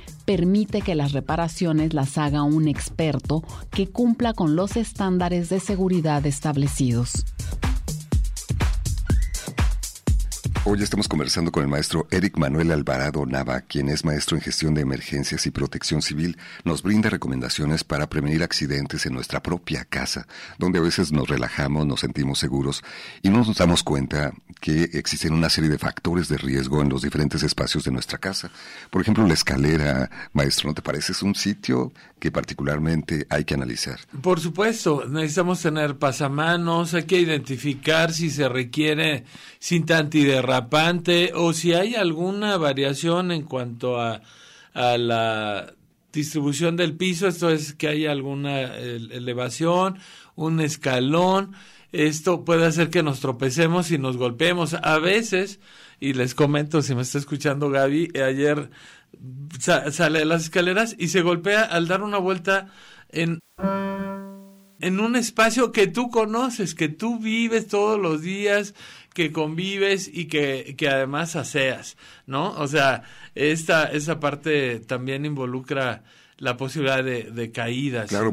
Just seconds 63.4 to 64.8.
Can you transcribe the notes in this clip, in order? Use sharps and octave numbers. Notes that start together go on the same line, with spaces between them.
G3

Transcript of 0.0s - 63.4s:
permite que las reparaciones las haga un experto que cumpla con los estándares de seguridad establecidos. Hoy estamos conversando con el maestro Eric Manuel Alvarado Nava, quien es maestro en gestión de emergencias y protección civil. Nos brinda recomendaciones para prevenir accidentes en nuestra propia casa, donde a veces nos relajamos, nos sentimos seguros y no nos damos cuenta que existen una serie de factores de riesgo en los diferentes espacios de nuestra casa. Por ejemplo, la escalera, maestro, ¿no te parece? Es un sitio que particularmente hay que analizar. Por supuesto, necesitamos tener pasamanos, hay que identificar si se requiere cinta antiderrapante o si hay alguna variación en cuanto a, a la distribución del piso, esto es que hay alguna elevación, un escalón, esto puede hacer que nos tropecemos y nos golpeemos. A veces, y les comento si me está escuchando Gaby, ayer sale de las escaleras y se golpea al dar una vuelta en,